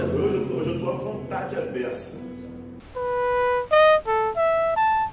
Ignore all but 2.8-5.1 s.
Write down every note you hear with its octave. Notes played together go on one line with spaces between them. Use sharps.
B4
D#5
A4
E5
A5